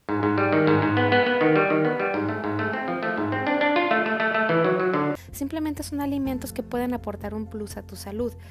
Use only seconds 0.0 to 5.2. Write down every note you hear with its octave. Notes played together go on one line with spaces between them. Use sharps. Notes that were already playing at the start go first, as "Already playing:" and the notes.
G#2
G#2
G3
D#3
G#2
G#2
B3
B3
B3
D#3
G3
D#3
B3
G3
G#2
A3
G#2
A3
C4
F3
A3
G#2
C4
D4
D4
F4
A3
A3
A3
A3
E3
F#3
F#3
D3